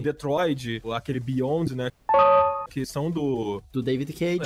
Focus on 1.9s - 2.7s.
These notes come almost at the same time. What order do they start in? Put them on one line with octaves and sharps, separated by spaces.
A5 C#5 D#6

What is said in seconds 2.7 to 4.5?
Que são do. Do David Cage.